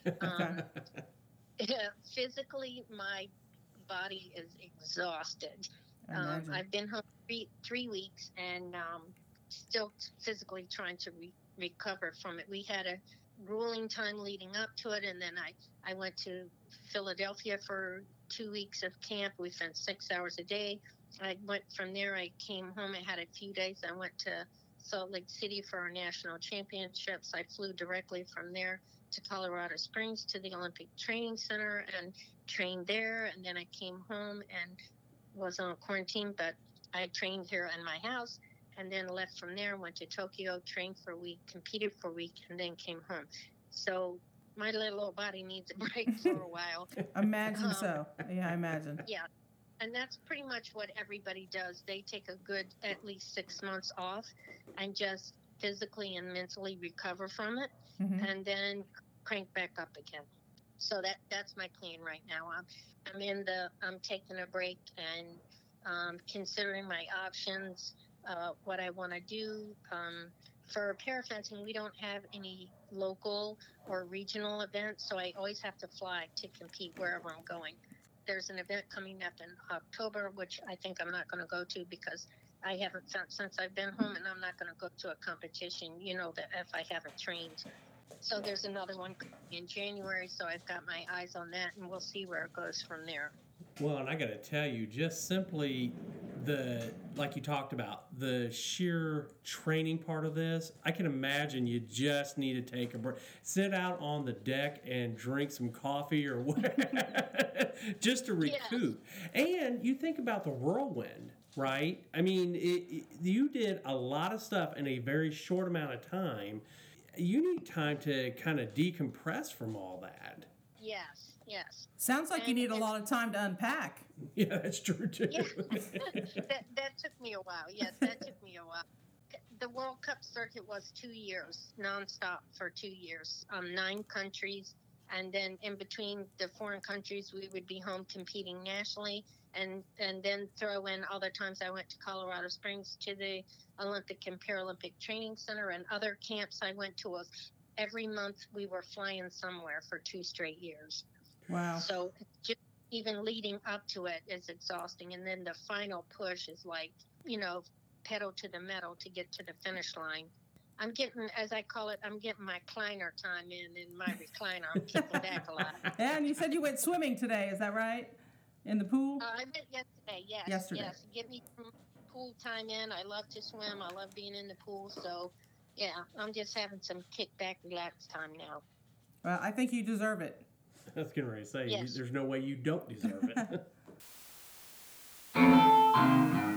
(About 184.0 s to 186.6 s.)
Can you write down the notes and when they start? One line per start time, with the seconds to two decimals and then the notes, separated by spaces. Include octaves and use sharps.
185.35 F2 D#3 B3 C4 A4 C#5
185.53 A4
185.94 C3 D#3 F3 G#3 A#3 C6
186.31 F2 G#2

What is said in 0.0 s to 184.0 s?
Um, physically, my body is exhausted. Um. I've been home three, three weeks and um, still physically trying to re- recover from it. We had a grueling time leading up to it, and then I, I went to Philadelphia for two weeks of camp. We spent six hours a day. I went from there, I came home, I had a few days. I went to Salt Lake City for our national championships. I flew directly from there to Colorado Springs to the Olympic Training Center and trained there. And then I came home and was on quarantine, but I trained here in my house and then left from there, went to Tokyo, trained for a week, competed for a week, and then came home. So my little old body needs a break for a while. imagine um, so. Yeah, I imagine. Yeah. And that's pretty much what everybody does. They take a good at least six months off and just physically and mentally recover from it Mhm. and then crank back up again. So that that's my plan right now. I'm I'm in the I'm taking a break and um, considering my options, uh, what I want to do. Um, for parafencing, we don't have any local or regional events, so I always have to fly to compete wherever I'm going. There's an event coming up in October, which I think I'm not going to go to because I haven't since I've been home, and I'm not going to go to a competition. You know that if I haven't trained. So there's another one in January, so I've got my eyes on that, and we'll see where it goes from there. Well, and I got to tell you, just simply the like you talked about the sheer training part of this i can imagine you just need to take a break. Sit out on the deck and drink some coffee or whatever just to recoup. And you think about the whirlwind right? I mean it, it, you did a lot of stuff in a very short amount of time. You need time to kind of decompress from all that. Yes, yes. Sounds like you need a lot of time to unpack. yeah that's true too Yeah, that, that took me a while. Yes, that took me a while. The World Cup circuit was two years, nonstop for two years, um, nine countries. And then in between the foreign countries, we would be home competing nationally. And, and then throw in other times I went to Colorado Springs to the Olympic and Paralympic Training Center and other camps I went to was every month we were flying somewhere for two straight years. Wow. So just even leading up to it is exhausting. And then the final push is like, you know, pedal to the metal to get to the finish line. I'm getting, as I call it, I'm getting my Kleiner time in in my recliner. I'm kicking back a lot. Uh, And you said you went swimming today, is that right? In the pool? I went yesterday, yes. Yesterday. Yes, get me some pool time in. I love to swim. I love being in the pool. So, yeah, I'm just having some kickback, relax time now. Well, I think you deserve it. I was getting ready to say, Yes. there's no way you don't deserve it.